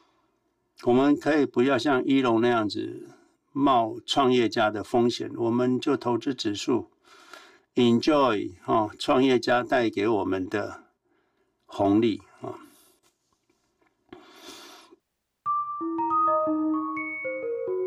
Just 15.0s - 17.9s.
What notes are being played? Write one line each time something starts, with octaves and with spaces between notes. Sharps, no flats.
D6
E4
A#5
D#6
D#5
D#4
C#6
C#7
C5
A#4
F#4